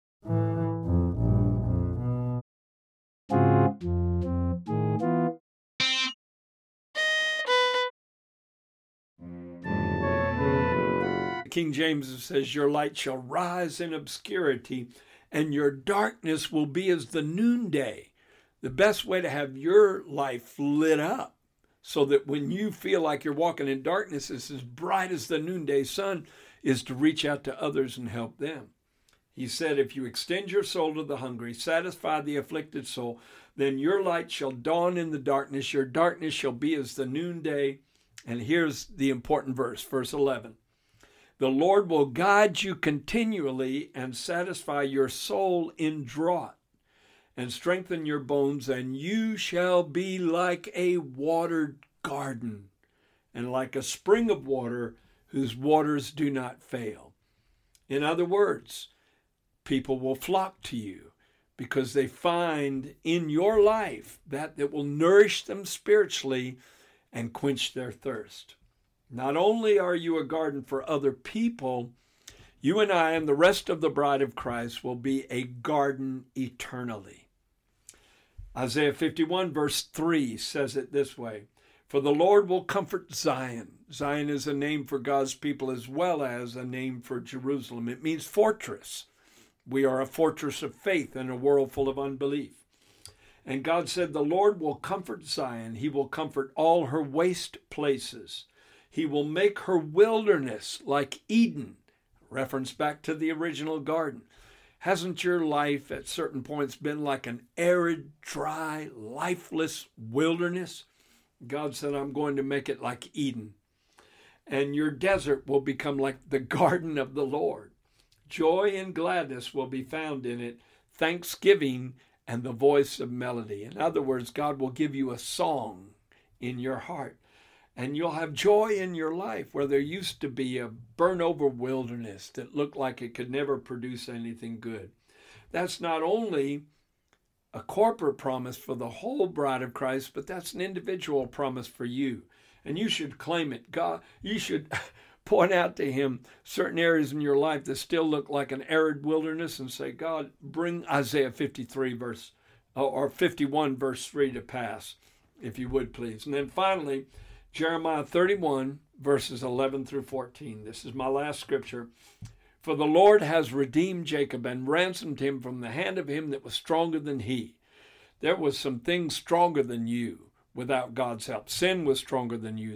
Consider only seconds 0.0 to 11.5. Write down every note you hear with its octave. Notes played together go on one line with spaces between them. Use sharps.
A2 E3
F2
A#1 G2
F2
B2
G#2 C#3 C4 F4 F#4 G#4
F2 F3
F2 C4
A2 D#3 G#4
E3 B3 F4
C4
D#5
B4
F2
F#1 F2 G#2 D3 A5
B2 F3 A3 C#5
C#3 B4
F#1
F4 F#5 B5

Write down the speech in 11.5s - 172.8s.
King James says, Your light shall rise in obscurity, and your darkness will be as the noonday. The best way to have your life lit up so that when you feel like you're walking in darkness, it's as bright as the noonday sun, is to reach out to others and help them. He said, If you extend your soul to the hungry, satisfy the afflicted soul, then your light shall dawn in the darkness, your darkness shall be as the noonday. And here's the important verse, verse 11. The Lord will guide you continually and satisfy your soul in drought and strengthen your bones, and you shall be like a watered garden and like a spring of water whose waters do not fail. In other words, people will flock to you because they find in your life that that will nourish them spiritually and quench their thirst. Not only are you a garden for other people, you and I and the rest of the bride of Christ will be a garden eternally. Isaiah 51, verse 3 says it this way For the Lord will comfort Zion. Zion is a name for God's people as well as a name for Jerusalem. It means fortress. We are a fortress of faith in a world full of unbelief. And God said, The Lord will comfort Zion. He will comfort all her waste places. He will make her wilderness like Eden. Reference back to the original garden. Hasn't your life at certain points been like an arid, dry, lifeless wilderness? God said, I'm going to make it like Eden. And your desert will become like the garden of the Lord. Joy and gladness will be found in it, thanksgiving and the voice of melody. In other words, God will give you a song in your heart and you'll have joy in your life where there used to be a burn over wilderness that looked like it could never produce anything good. That's not only a corporate promise for the whole bride of Christ, but that's an individual promise for you. And you should claim it. God, you should point out to him certain areas in your life that still look like an arid wilderness and say, God, bring Isaiah 53 verse or 51 verse 3 to pass, if you would please. And then finally, Jeremiah 31, verses 11 through 14. This is my last scripture. For the Lord has redeemed Jacob and ransomed him from the hand of him that was stronger than he. There was some things stronger than you without God's help. Sin was stronger than you.